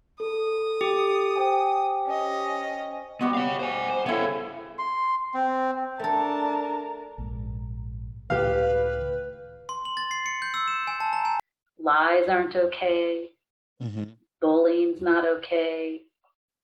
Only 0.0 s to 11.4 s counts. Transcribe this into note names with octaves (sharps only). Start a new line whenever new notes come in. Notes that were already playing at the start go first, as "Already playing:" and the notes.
A4 D#6
G4
C5 G5 G#5
C#4 D#5
G3 B3 F#4 D#5
C#5 F5
C5 G#5
C5
C#3 B3 E4 A4
C6
C4
A3 D4 A4 A#4 A5
A#1 G#2
C#2 A2 D#3 G4 B4 F5
C6
F#7
A6
C7
C#7
G6
E6
E7
G#5
A5
A#5
G#5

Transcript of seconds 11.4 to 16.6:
lies aren't okay hmm bullying's not okay.